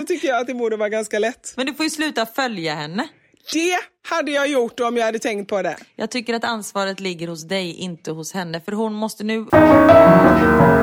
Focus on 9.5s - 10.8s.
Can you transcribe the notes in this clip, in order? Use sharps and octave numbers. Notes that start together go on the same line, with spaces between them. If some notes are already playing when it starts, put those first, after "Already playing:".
E2 D#4
C#4
D#3 E4
F#3
D#2
A#3
C#3